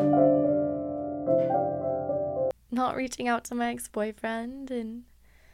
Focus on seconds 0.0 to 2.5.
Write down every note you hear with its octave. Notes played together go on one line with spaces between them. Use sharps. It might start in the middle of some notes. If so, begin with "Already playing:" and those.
Already playing: D3 G3 D4 D5 F5
F5
C5 E5
D5
C3 F3 C4 E4 C5 E5
G5
D5 F5
C5 E5
D5
C5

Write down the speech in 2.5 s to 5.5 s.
not reaching out to my ex boyfriend. And